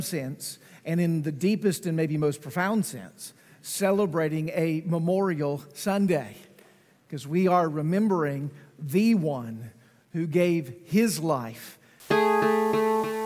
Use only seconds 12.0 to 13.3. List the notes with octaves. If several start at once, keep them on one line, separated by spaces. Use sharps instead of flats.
A3 G#4
A3
A3
A3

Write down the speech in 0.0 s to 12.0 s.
sense, and in the deepest and maybe most profound sense, celebrating a Memorial Sunday because we are remembering the one who gave his life